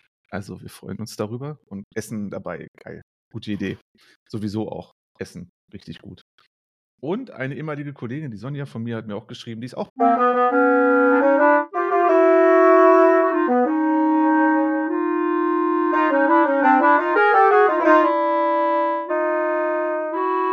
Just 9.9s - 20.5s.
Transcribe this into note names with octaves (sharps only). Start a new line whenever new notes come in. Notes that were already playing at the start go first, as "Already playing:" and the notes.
A#3 C4
B3
B3
B3 C#4
D4
C#4 D#4
D4 E4
F4 G4
F4 G4
G4
E4 F#4
F#4
D#4 F4
B3
C#4 D#4
D#4 F4
D#4 F4
C#4 D#4
D4 E4
C#4 D#4
C4 D4
D4 E4
D#4 F4
G#4 A#4
G4 A4
F#4 G#4
D#4 F4
E4
D#4 F4
D4 E4
D#4 F4
E4 F#4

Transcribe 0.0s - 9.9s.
Also wir freuen uns darüber und Essen dabei. Geil. Gute Idee. Sowieso auch Essen. Richtig gut. Und eine ehemalige Kollegin, die Sonja von mir, hat mir auch geschrieben, die ist auch